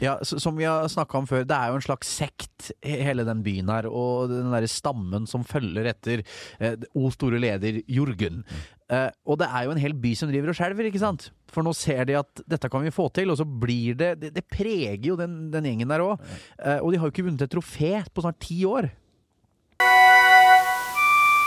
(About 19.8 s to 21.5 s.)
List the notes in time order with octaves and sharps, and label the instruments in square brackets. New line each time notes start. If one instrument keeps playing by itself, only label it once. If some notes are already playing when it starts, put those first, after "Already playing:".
Already playing: [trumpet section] F#4 B4 F#5 [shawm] B5
[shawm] D6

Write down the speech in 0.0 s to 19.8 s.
ja, som vi har snakka om før, det er jo en slags sekt, he- hele den byen her, og den derre stammen som følger etter uh, O store leder Jorgen. Uh, og det er jo en hel by som driver og skjelver, ikke sant? For nå ser de at dette kan vi få til, og så blir det Det, det preger jo den, den gjengen der òg. Uh, og de har jo ikke vunnet et trofé på snart ti år.